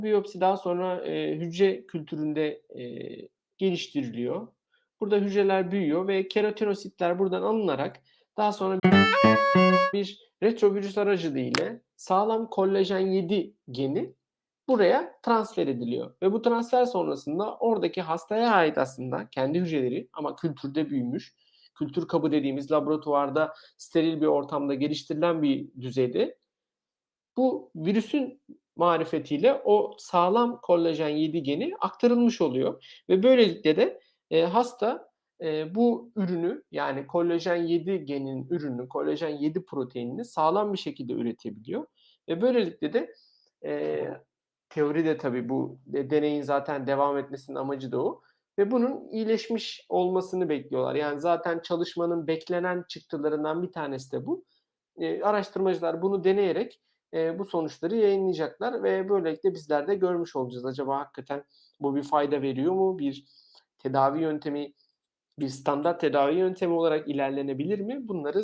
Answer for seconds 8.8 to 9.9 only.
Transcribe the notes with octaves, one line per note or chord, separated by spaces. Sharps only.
F#3
G2 G3 A4
C#5
A2 A3
C#5
F#3 C#5
C#5